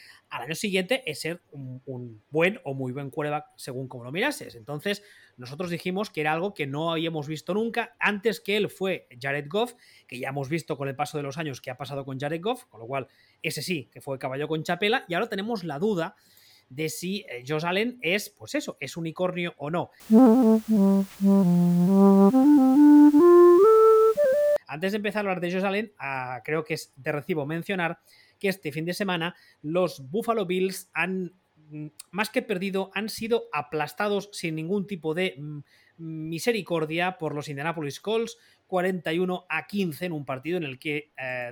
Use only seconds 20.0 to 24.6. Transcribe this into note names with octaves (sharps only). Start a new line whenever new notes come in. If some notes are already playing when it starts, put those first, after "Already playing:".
A3
C4
A3
C4
A3
A3
G3
G3
F3
G3
C4
D4
C4
D4
D4
F4
G4
A4
D5
C5
D5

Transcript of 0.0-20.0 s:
al año siguiente es ser un, buen o muy buen quarterback según como lo mirases. Entonces, nosotros dijimos que era algo que no habíamos visto nunca. Antes que él fue Jared Goff, que ya hemos visto con el paso de los años que ha pasado con Jared Goff, con lo cual ese sí, que fue caballo con chapela. Y ahora tenemos la duda de si eh, Josh Allen es, pues eso, es unicornio o no.